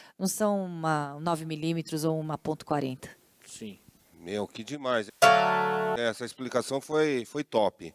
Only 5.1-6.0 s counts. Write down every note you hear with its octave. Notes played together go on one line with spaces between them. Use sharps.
D3 F#3 A3 F5